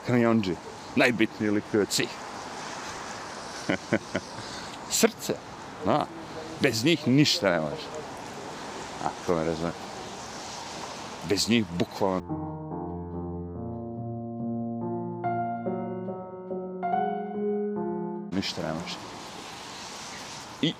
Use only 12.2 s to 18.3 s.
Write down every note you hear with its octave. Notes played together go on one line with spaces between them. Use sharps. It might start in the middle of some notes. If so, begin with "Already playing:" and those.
Already playing: F2
D#3
F2
F2
A#2
A#2
A#2
F3
A#2 F5
F#3
F#3
F#3
F5
G#3 F#5
G#3
F3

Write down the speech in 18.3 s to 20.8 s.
ništa ne može. I